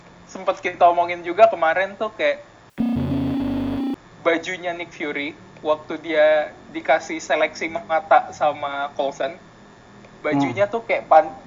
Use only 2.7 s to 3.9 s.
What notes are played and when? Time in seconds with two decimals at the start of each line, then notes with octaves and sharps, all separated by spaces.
2.80 A#3 C4
2.95 F2 C#3
3.09 B3 C#4
3.40 G1